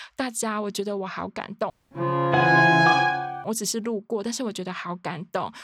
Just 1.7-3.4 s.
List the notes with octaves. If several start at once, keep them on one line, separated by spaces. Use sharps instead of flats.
C#3 F3
E3 F#5 G#5
F#5 G5 D6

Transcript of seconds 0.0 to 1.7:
：“大家，我觉得我好感动。